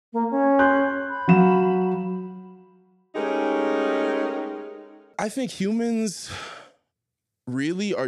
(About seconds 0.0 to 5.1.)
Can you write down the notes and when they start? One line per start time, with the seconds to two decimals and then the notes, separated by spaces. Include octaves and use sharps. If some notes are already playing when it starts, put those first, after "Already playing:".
0.13 A#3
0.31 C#4
0.59 C6 F#6 G6
1.09 B5
1.28 F#3 F5 E7
3.15 G#3 A3 C#4 D#4 G4 A#4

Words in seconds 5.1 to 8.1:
I think humans really are